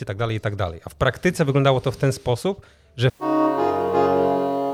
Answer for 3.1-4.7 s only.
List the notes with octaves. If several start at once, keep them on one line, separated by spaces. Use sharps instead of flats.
C#3 D#4 F#4
F#2 F4 G#4
C#3 F4 G#4